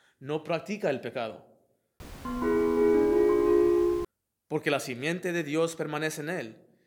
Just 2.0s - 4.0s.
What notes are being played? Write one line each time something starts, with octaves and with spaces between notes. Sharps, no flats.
B3 C6
E4 G#4 B5
B3
E4 G#4
D4
F4 G#4
D4 C6
F4 G#4